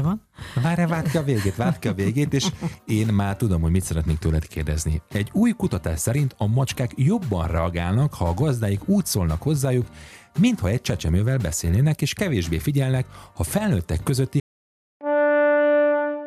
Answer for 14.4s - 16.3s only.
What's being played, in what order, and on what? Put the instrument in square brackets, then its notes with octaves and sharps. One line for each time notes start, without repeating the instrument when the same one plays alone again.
[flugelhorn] D4